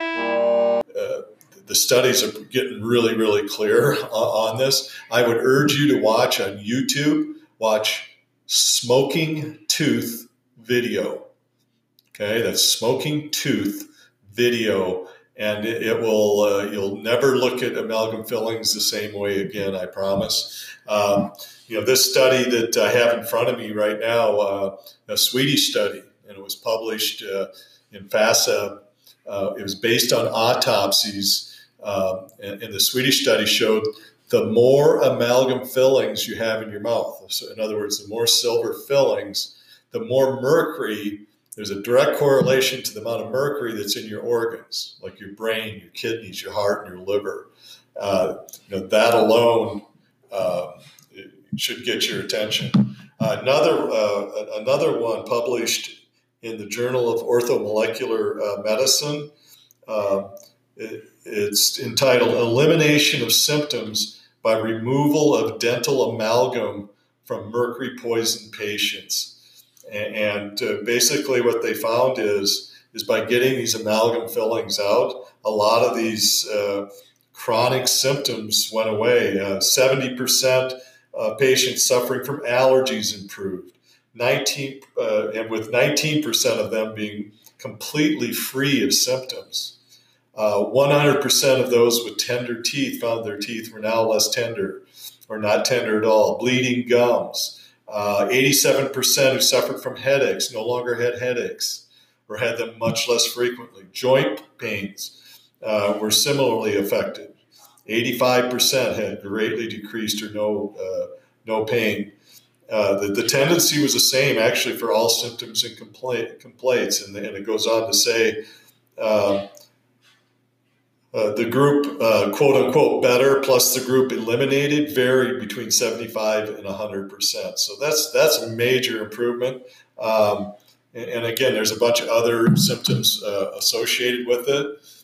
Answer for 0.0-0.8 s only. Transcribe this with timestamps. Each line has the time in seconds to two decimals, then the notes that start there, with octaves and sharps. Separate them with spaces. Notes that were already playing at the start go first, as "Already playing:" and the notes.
Already playing: E4
0.16 A#2 G3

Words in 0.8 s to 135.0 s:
uh the studies are getting really, really clear on this. I would urge you to watch on YouTube, watch smoking tooth video. Okay, that's smoking tooth video and it, it will uh, you'll never look at amalgam fillings the same way again i promise. Um, you know this study that i have in front of me right now uh, a swedish study and it was published uh, in fasa uh, it was based on autopsies um, and, and, the swedish study showed the more amalgam fillings you have in your mouth so in other words the more silver fillings the more mercury there's a direct correlation to the amount of mercury that's in your organs, like your brain, your kidneys, your heart, and your liver. uh, you know, that alone uh, should get your attention. another uh, another one published in the Journal of Orthomolecular uh, Medicine. Um, it, it's entitled "Elimination of Symptoms by Removal of Dental Amalgam from Mercury Poisoned Patients." And, uh, basically, what they found is is by getting these amalgam fillings out, a lot of these uh, chronic symptoms went away. Uh, 70% of patients suffering from allergies improved. 19, uh, and with 19% of them being completely free of symptoms. 100% uh, of those with tender teeth found their teeth were now less tender or not tender at all. Bleeding gums. 87% uh, who suffered from headaches no longer had headaches or had them much less frequently. Joint pains uh, were similarly affected. 85% had greatly decreased or no, uh, no pain. Uh, the, the, tendency was the same actually for all symptoms and complaint, complaints. And, and, it goes on to say um, uh, the group, uh, quote unquote, better plus the group eliminated varied between 75 and 100%. So that's, that's a major improvement. Um, and, and, again, there's a bunch of other symptoms uh, associated with it.